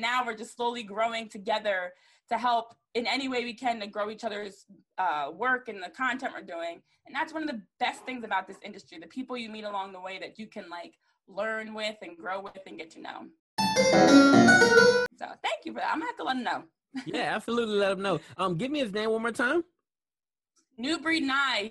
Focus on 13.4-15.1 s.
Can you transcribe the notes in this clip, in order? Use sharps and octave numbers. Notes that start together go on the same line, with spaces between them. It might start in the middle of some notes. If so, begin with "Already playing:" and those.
A5
C5
E2
C#4
A#2
F#5
A#4
B4